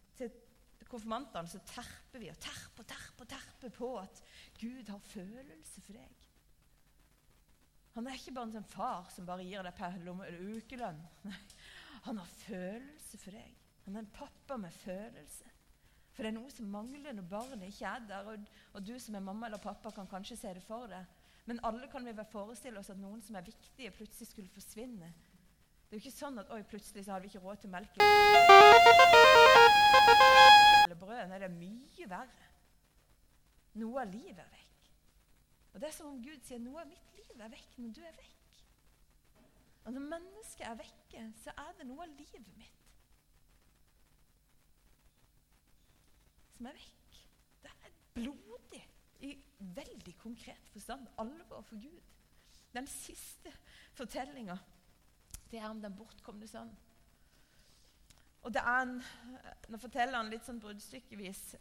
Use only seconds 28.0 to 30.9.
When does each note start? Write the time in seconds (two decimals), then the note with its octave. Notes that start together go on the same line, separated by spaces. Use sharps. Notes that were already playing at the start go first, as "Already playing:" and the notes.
Already playing: G#4
28.33 F5
28.49 G4
28.61 G#4
28.72 A#4
28.86 A#4
28.99 C5
29.13 A#4 D#5
29.24 C5
29.35 A#4
29.46 C5
29.54 A#4 G#5
29.94 C5
30.08 A#4
30.20 C5
30.33 G#5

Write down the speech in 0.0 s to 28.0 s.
til konfirmantene så terper vi og terper og terper, terper på at Gud har følelse for deg. Han er ikke bare en sånn far som bare gir deg per ukelønn. Nei, han har følelse for deg. Han er en pappa med følelse. For det er noe som mangler når barnet ikke er der. Og, og du som er mamma eller pappa, kan kanskje se det for deg. Men alle kan vi vel forestille oss at noen som er viktige, plutselig skulle forsvinne. Det er jo ikke sånn at oi, plutselig så hadde vi ikke råd til melk